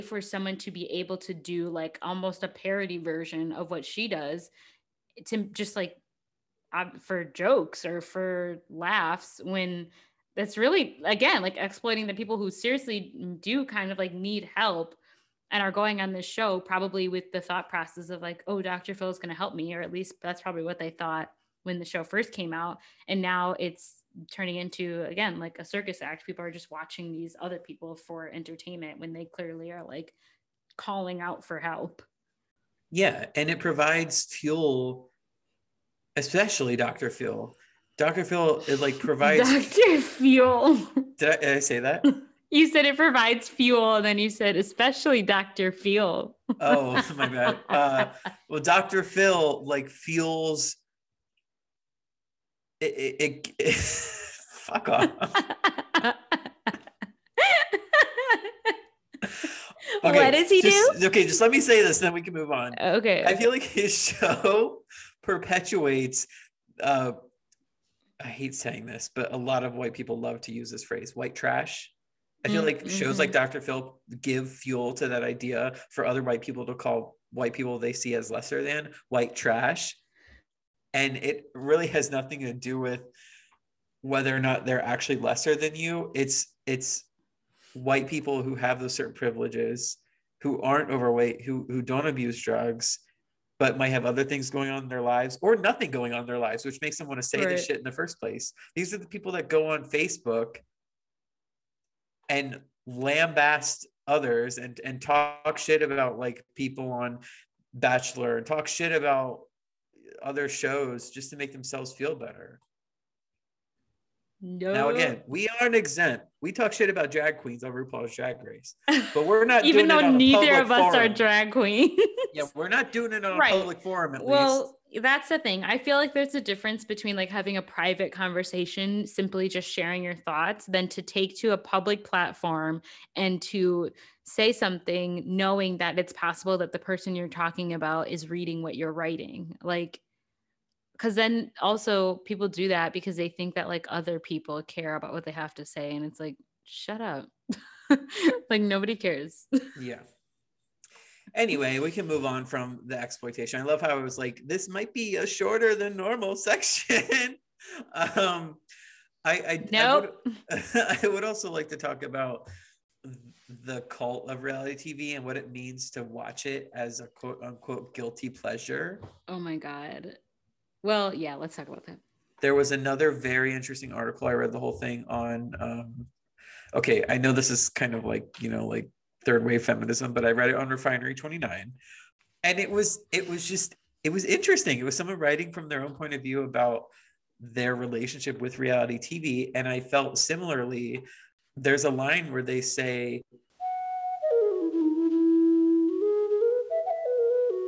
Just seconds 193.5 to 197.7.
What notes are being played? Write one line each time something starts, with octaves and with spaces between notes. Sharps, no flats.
F#5
D#5
A#4
G#4
F#4
E4
E4
D#4
E4
E4
F#4
G#4
G#4
A#4
B4
E5
F#5
E5
B4
A#4
B4
F#4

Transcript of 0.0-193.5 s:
for someone to be able to do like almost a parody version of what she does to just like uh, for jokes or for laughs when that's really again like exploiting the people who seriously do kind of like need help and are going on this show probably with the thought process of like oh dr phil is going to help me or at least that's probably what they thought when the show first came out. And now it's turning into again like a circus act. People are just watching these other people for entertainment when they clearly are like calling out for help. Yeah and it provides fuel especially dr phil. Dr phil it like provides dr phil. Did I, did I say that you said it provides fuel and then you said especially dr phil oh my bad uh, well dr phil like fuels it, it, it, it fuck off Okay, what does he just, do? Okay, just let me say this, then we can move on. Okay. I feel like his show perpetuates. Uh, I hate saying this, but a lot of white people love to use this phrase, "white trash." I feel like mm-hmm. shows like Dr. Phil give fuel to that idea for other white people to call white people they see as lesser than white trash. And it really has nothing to do with whether or not they're actually lesser than you. It's it's white people who have those certain privileges, who aren't overweight, who who don't abuse drugs, but might have other things going on in their lives or nothing going on in their lives, which makes them want to say right. this shit in the first place. These are the people that go on Facebook and lambast others and and talk shit about like people on Bachelor and talk shit about other shows just to make themselves feel better. No. Now again, we aren't exempt. We talk shit about drag queens on RuPaul's Drag Race, but we're not even though neither of us forum. are drag queens. yeah, we're not doing it on right. a public forum. At well, least. That's the thing. I feel like there's a difference between like having a private conversation, simply just sharing your thoughts, than to take to a public platform and to say something knowing that it's possible that the person you're talking about is reading what you're writing. Like because then also people do that because they think that like other people care about what they have to say and it's like shut up like nobody cares yeah anyway we can move on from the exploitation i love how it was like this might be a shorter than normal section um i i nope. I would, I would also like to talk about the cult of reality tv and what it means to watch it as a quote unquote guilty pleasure oh my god well, yeah, let's talk about that. There was another very interesting article. I read the whole thing on. Um, okay, I know this is kind of like you know like third wave feminism, but I read it on Refinery Twenty Nine, and it was it was just it was interesting. It was someone writing from their own point of view about their relationship with reality TV, and I felt similarly. There's a line where they say